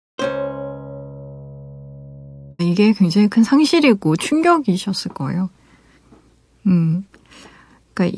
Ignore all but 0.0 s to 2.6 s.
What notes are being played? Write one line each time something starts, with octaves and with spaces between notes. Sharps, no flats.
C#2 C#4 C5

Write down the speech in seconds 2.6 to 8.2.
이게 굉장히 큰 상실이고 충격이셨을 거예요. 음. 그러니까